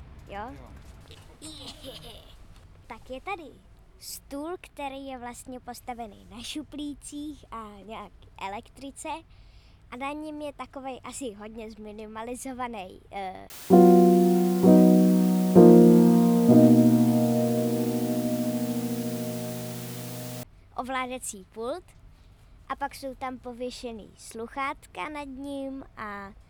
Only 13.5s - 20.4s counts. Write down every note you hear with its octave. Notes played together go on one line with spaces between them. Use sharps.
F#3 B3 F4
F#3 B3 D#4
F3 A#3 D#4
B2 A#3 D#4